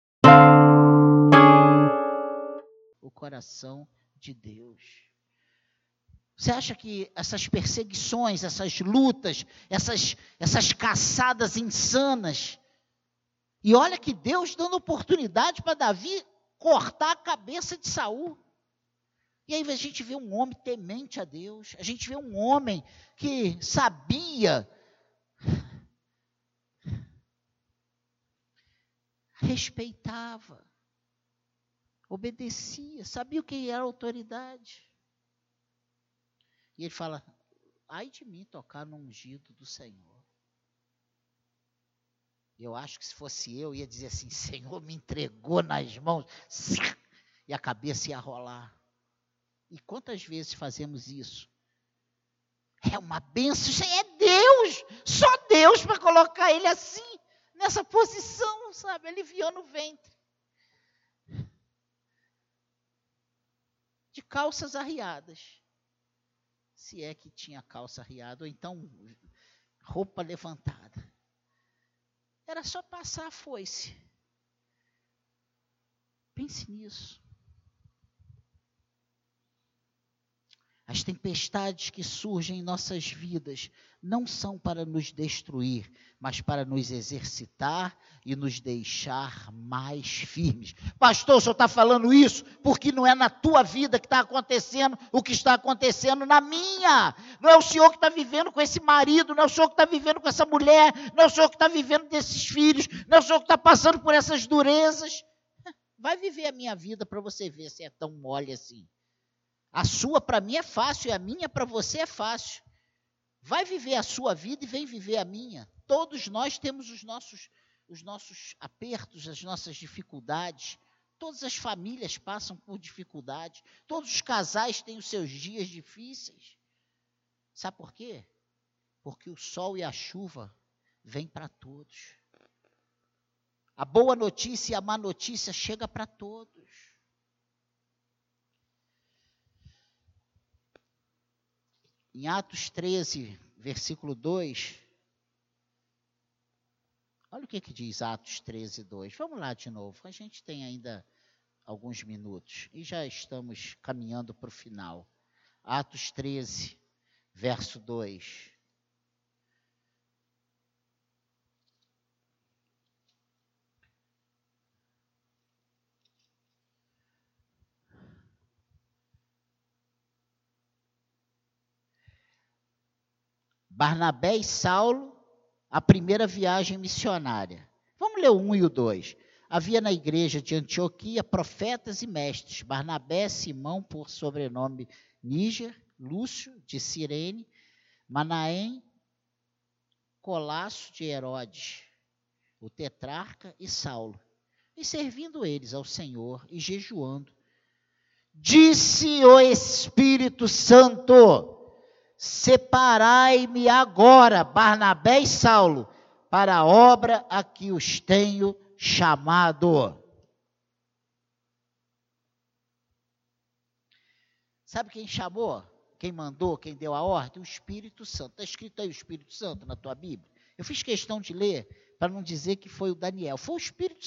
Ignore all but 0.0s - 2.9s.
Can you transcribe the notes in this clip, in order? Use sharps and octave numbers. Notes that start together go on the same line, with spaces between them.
D3 C4 F5
C#4 D4 G#4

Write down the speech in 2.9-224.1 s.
o coração de Deus. Você acha que essas perseguições, essas lutas, essas, essas caçadas insanas, e olha que Deus dando oportunidade para Davi cortar a cabeça de Saul. E aí a gente vê um homem temente a Deus, a gente vê um homem que sabia, respeitava, obedecia, sabia o que era autoridade. E ele fala: ai de mim tocar no ungido do Senhor. Eu acho que se fosse eu, ia dizer assim: Senhor me entregou nas mãos, e a cabeça ia rolar. E quantas vezes fazemos isso? É uma benção, isso é Deus, só Deus para colocar ele assim, nessa posição, sabe, aliviando o ventre. De calças arriadas. Se é que tinha calça arriada, ou então roupa levantada. Era só passar a foice. Pense nisso. As tempestades que surgem em nossas vidas não são para nos destruir, mas para nos exercitar e nos deixar mais firmes. Pastor, o senhor está falando isso porque não é na tua vida que está acontecendo o que está acontecendo na minha. Não é o senhor que está vivendo com esse marido, não é o senhor que está vivendo com essa mulher, não é o senhor que está vivendo desses filhos, não é o senhor que está passando por essas durezas. Vai viver a minha vida para você ver se é tão mole assim. A sua para mim é fácil e a minha para você é fácil. Vai viver a sua vida e vem viver a minha. Todos nós temos os nossos, os nossos apertos, as nossas dificuldades. Todas as famílias passam por dificuldades. Todos os casais têm os seus dias difíceis. Sabe por quê? Porque o sol e a chuva vêm para todos. A boa notícia e a má notícia chega para todos. Em Atos 13, versículo 2. Olha o que, que diz Atos 13, 2. Vamos lá de novo. A gente tem ainda alguns minutos e já estamos caminhando para o final. Atos 13, verso 2. Barnabé e Saulo, a primeira viagem missionária. Vamos ler o 1 e o 2. Havia na igreja de Antioquia profetas e mestres, Barnabé, Simão, por sobrenome Níger, Lúcio, de Cirene, Manaém, Colasso de Herodes, o tetrarca e Saulo. E servindo eles ao Senhor e jejuando, disse o Espírito Santo: Separai-me agora, Barnabé e Saulo, para a obra a que os tenho chamado. Sabe quem chamou? Quem mandou? Quem deu a ordem? O Espírito Santo. Está escrito aí o Espírito Santo na tua Bíblia? Eu fiz questão de ler para não dizer que foi o Daniel. Foi o Espírito